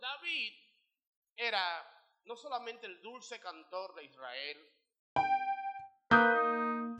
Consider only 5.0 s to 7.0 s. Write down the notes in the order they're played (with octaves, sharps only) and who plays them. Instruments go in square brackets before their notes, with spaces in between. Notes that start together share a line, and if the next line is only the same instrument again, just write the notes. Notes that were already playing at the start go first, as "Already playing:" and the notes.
[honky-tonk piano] G5
[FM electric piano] A#3 [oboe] B4 [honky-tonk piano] D#6 G6
[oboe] D#4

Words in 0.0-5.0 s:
David era no solamente el dulce cantor de Israel,